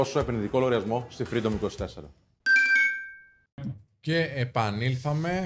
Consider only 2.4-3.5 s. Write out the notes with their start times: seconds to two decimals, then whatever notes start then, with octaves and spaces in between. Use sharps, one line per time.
2.46 G6
2.56 D7
2.66 G6
2.76 C#7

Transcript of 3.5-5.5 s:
Και επανήλθαμε.